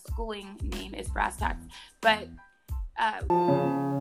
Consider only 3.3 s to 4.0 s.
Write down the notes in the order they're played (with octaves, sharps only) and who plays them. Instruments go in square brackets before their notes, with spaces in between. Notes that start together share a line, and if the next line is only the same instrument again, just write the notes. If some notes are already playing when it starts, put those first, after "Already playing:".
Already playing: [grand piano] F3 A5
C#3